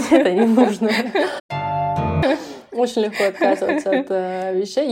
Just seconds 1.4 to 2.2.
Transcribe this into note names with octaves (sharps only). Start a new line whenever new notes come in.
G1 F5 A5
F2 D#3 A3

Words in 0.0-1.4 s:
это не нужно.